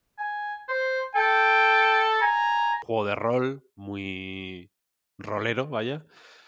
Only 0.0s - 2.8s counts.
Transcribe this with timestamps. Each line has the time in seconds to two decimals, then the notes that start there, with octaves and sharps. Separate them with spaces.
0.18 G#5
0.69 C5
1.16 A4 G5
2.22 G#5 A#5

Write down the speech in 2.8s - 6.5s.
juego de rol muy rolero, vaya,